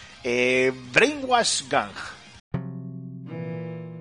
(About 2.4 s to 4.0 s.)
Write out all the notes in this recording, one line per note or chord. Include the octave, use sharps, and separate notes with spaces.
C3 F3 F#3
A#2 E3